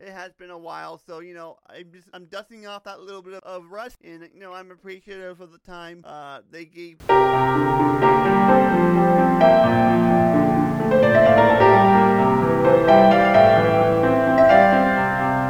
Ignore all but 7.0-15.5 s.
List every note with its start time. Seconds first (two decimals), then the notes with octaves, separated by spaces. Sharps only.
7.09 C3 G4 A#4
7.33 C3
7.55 D3
7.80 D3
8.02 A#3 G4 A#4
8.25 G3
8.48 C4 A4 C5
8.71 F3
8.95 G3
9.18 C4
9.41 A#3 E5 G5
9.64 A#2
9.87 F3
10.10 A#2
10.34 D3
10.57 D3
10.80 A3
10.91 C5
11.03 A#2 D5
11.15 E5
11.25 A2 D5 F5
11.38 A#4 D5
11.49 A2 A4
11.60 G4 A#4
11.73 G3
11.95 A#3
12.19 C3
12.42 E3
12.65 E3 A4 C5
12.88 G3 E5 G5
13.11 G3 D5 F5
13.25 F5
13.34 A2 E5 G5
13.57 E3
13.80 E3
14.03 C4
14.27 C4
14.38 E5
14.49 G3 D5 F5
14.72 C4
14.97 C3
15.20 C3